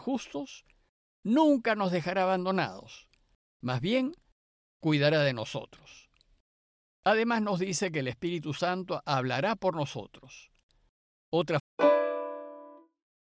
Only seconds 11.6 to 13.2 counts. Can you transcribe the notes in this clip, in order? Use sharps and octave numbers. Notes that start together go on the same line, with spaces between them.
D4 E4 B4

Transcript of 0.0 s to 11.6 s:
justos, nunca nos dejará abandonados, más bien cuidará de nosotros. Además nos dice que el Espíritu Santo hablará por nosotros. Otra